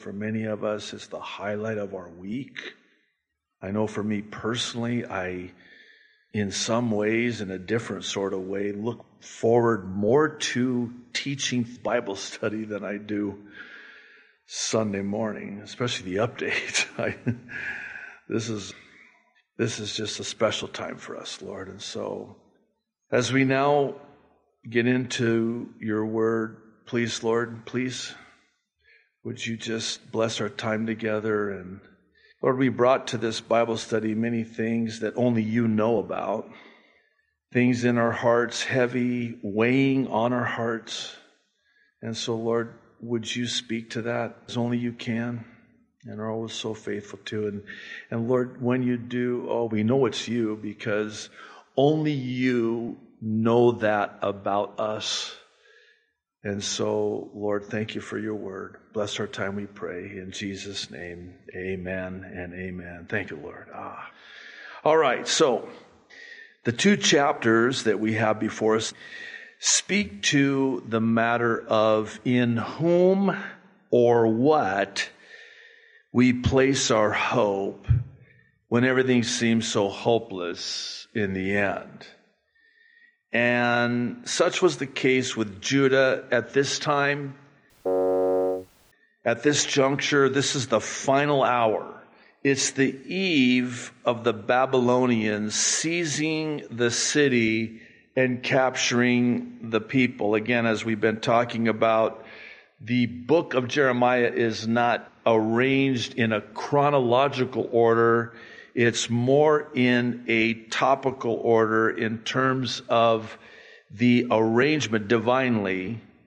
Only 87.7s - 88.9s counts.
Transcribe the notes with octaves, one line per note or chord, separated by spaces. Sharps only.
F#2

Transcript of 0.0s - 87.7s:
For many of us, it's the highlight of our week. I know for me personally, I, in some ways, in a different sort of way, look forward more to teaching Bible study than I do Sunday morning, especially the update. I, this is this is just a special time for us, Lord. And so as we now get into your word, please, Lord, please would you just bless our time together and Lord, we brought to this Bible study many things that only you know about things in our hearts heavy, weighing on our hearts. And so, Lord, would you speak to that as only you can and are always so faithful to. And, and Lord, when you do, oh, we know it's you because only you know that about us. And so, Lord, thank you for your word. Bless our time, we pray. In Jesus' name, amen and amen. Thank you, Lord. Ah. All right, so the two chapters that we have before us speak to the matter of in whom or what we place our hope when everything seems so hopeless in the end. And such was the case with Judah at this time,